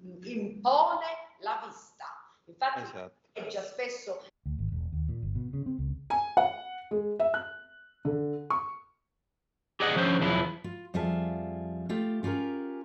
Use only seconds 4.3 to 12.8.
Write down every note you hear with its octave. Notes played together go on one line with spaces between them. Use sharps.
D2
G#1
E1
D#2
A#2
G1
B2
C#3
C4
C#2
G#5
F#5
G#3
E5
F#6
D3
C#6
G4 G#4 D5 D#5 F#5
D3 F3 C#4 C5
B1 E2 F3 E4
F4
F2 G3 F4 G#4 E5 A5
A3 F4 G4
C#4 F4 G4 G#4 A#4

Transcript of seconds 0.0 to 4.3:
impone la vista. Infatti, esatto. già spesso